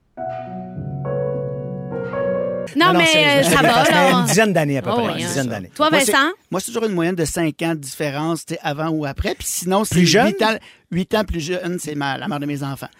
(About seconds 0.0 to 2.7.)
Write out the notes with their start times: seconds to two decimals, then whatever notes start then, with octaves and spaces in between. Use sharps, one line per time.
0.17 B2 E5 F#5
0.46 F#3
0.76 C#2
1.04 A3 B4 C#5
1.34 B2
1.63 F#3
1.91 B2 A#4 C5
2.13 B4 C#5
2.20 F#3
2.34 C5 D5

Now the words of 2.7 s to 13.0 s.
Non, mais, euh, ça va, là. Une dizaine d'années à peu Oh, près. oui, une hein. dizaine d'années. Toi, Moi, c'est- Vincent? Moi, c'est toujours une moyenne de 5 ans de différence, avant ou après. Puis sinon, c'est Plus jeune? 8 ans, 8 ans plus jeune, c'est ma, la mère de mes enfants.